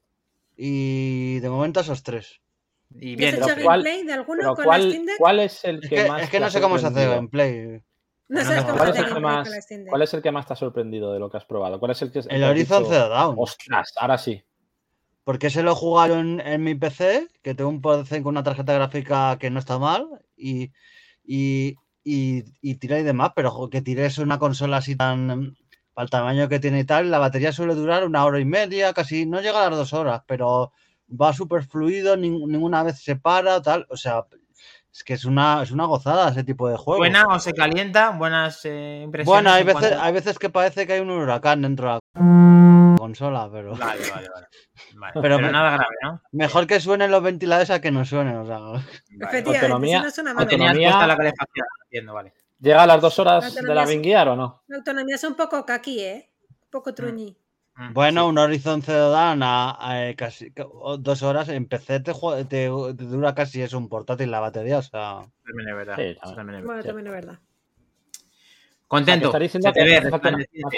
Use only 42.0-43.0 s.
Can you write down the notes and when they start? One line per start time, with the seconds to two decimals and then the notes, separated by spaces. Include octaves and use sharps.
42.20 F3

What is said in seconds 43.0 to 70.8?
consola, pero Vale, vale, vale. Vale, Pero Pero, me- nada grave, ¿no? mejor que suenen los ventiladores a que no suenen, o sea. Vale. Efectivamente, Autonomía- no suena mal. Autonomía- la calefacción, entiendo, vale. ¿Llega a las dos horas La de la Binguiar o no? La autonomía es un poco kaki, ¿eh? Un poco truñi. Mm, Bueno, sí. un Horizon Zero Dawn a, a casi dos horas en PC te, te- te dura casi es un portátil la batería, o sea. También es verdad. Sí, también. también es Bueno, sí. también es verdad. Contento. O sea, diciendo que hace falta, una, resplandeciente.